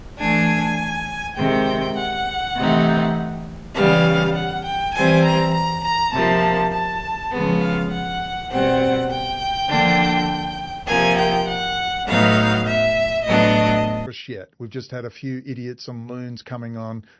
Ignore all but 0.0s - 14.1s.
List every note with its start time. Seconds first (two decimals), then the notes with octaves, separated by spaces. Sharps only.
0.19 E3 A3 D4 G#5
1.37 C3 D#3 G#3 C4 G5
1.96 F#5
2.56 C3 E3 A3 C4 D#4
3.75 C#3 E3 G3 B3 F5
4.34 F#5
4.65 G5
4.94 E3 G3 C4 G#5
5.23 A#5
5.54 A#5
5.83 A#5
6.12 C3 F3 A#3 A5
6.72 A5
7.32 C#3 F3 G#3 B3
7.61 F5
7.91 F#5
8.50 B2 G3 C4 F#5
9.10 G5
9.69 D3 F3 A#3 D4
10.87 C3 F3 A#3 G#5
11.18 G5
11.47 F#5
12.07 A2 F#3 B3 D#4 F5
12.66 E5
13.25 A2 F#3 B3 D4 D#5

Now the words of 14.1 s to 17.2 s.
us yet. We've just had a few idiots and loons coming on